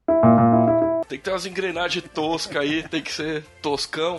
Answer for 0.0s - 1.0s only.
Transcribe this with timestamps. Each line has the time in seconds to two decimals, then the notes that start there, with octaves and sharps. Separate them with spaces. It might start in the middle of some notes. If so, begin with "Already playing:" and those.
0.08 E4
0.23 A#2
0.38 A#2
0.52 E4
0.68 E4
0.82 E4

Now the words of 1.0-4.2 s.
Tem que ter umas engrenagens toscas aí, tem que ser toscão.